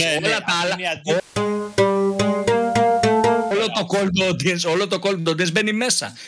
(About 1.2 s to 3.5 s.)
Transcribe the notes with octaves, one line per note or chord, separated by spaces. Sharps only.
G#3
G3
G#3
A#3
A#3
A3
A#3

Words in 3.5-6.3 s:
όλο το cold audience, όλο το cold audience μπαίνει μέσα.